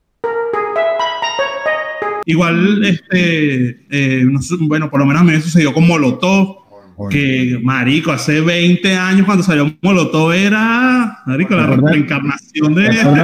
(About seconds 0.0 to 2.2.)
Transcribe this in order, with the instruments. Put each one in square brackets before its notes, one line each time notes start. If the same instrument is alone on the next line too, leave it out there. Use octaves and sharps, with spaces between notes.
[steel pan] A#4
G#4
E5
B5
A#5
C#5
D#5
G#4